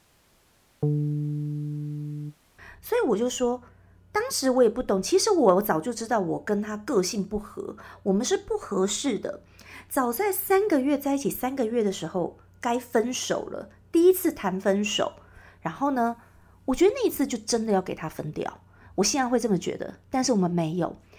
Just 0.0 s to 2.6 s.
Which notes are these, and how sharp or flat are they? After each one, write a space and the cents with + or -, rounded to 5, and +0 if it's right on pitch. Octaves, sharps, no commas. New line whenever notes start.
D3 +15